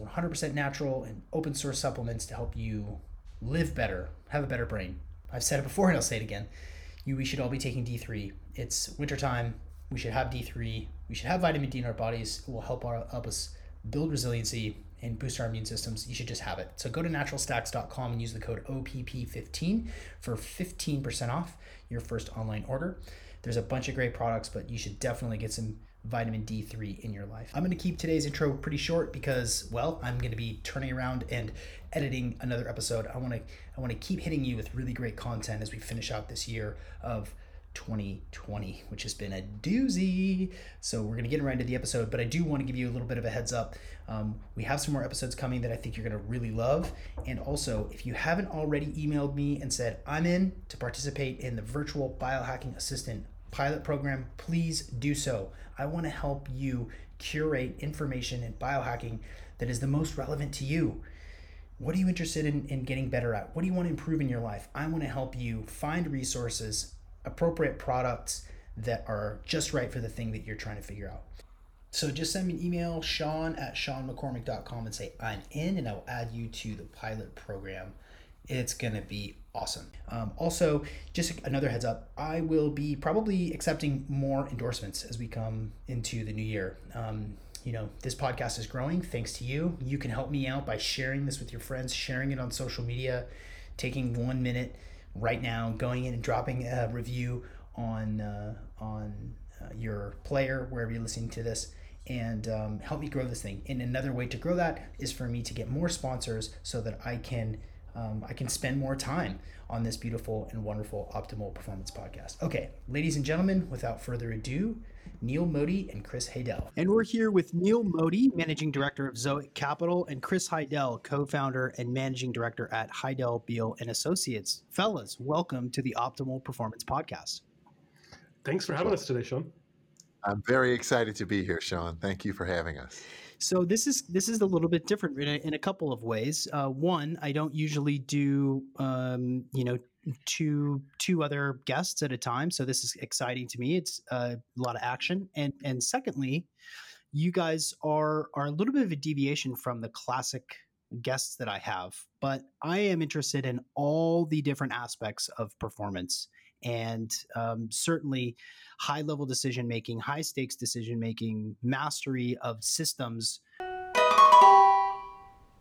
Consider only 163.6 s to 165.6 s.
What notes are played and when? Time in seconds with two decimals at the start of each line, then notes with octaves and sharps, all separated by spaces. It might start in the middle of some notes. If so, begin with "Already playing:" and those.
Already playing: F#4
163.95 B4 D#5
164.11 D6
164.18 C#6
164.25 C6
164.32 B5 C#6
164.41 G4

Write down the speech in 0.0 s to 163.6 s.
100% natural and open source supplements to help you live better, have a better brain. I've said it before and I'll say it again. You, we should all be taking D3. It's wintertime. We should have D3. We should have vitamin D in our bodies. It will help, our, help us build resiliency and boost our immune systems. You should just have it. So go to naturalstacks.com and use the code OPP15 for 15% off your first online order. There's a bunch of great products, but you should definitely get some vitamin D3 in your life. I'm going to keep today's intro pretty short because well, I'm going to be turning around and editing another episode. I want to I want to keep hitting you with really great content as we finish out this year of 2020, which has been a doozy. So we're going to get right into the episode, but I do want to give you a little bit of a heads up. Um, we have some more episodes coming that I think you're going to really love. And also, if you haven't already emailed me and said, I'm in to participate in the virtual biohacking assistant pilot program, please do so. I want to help you curate information in biohacking that is the most relevant to you. What are you interested in, in getting better at? What do you want to improve in your life? I want to help you find resources, appropriate products that are just right for the thing that you're trying to figure out. So just send me an email, Sean at SeanMcCormick.com, and say I'm in, and I'll add you to the pilot program. It's going to be awesome. Um, also, just another heads up I will be probably accepting more endorsements as we come into the new year. Um, you know, this podcast is growing thanks to you. You can help me out by sharing this with your friends, sharing it on social media, taking one minute right now, going in and dropping a review on uh, on uh, your player wherever you're listening to this and um, help me grow this thing. And another way to grow that is for me to get more sponsors so that I can um, I can spend more time on this beautiful and wonderful Optimal Performance podcast. Okay, ladies and gentlemen, without further ado, Neil Modi and Chris Heidel. And we're here with Neil Modi, Managing Director of Zoic Capital, and Chris Heidel, co-founder and Managing Director at Heidel Beal and Associates. Fellas, welcome to the Optimal Performance podcast. Thanks for having us today, Sean. I'm very excited to be here, Sean. Thank you for having us. So this is this is a little bit different in a, in a couple of ways. Uh, one, I don't usually do um, you know two two other guests at a time, so this is exciting to me. It's uh, a lot of action, and and secondly, you guys are are a little bit of a deviation from the classic guests that I have, but I am interested in all the different aspects of performance and um, certainly high level decision making, high stakes decision making, mastery of systems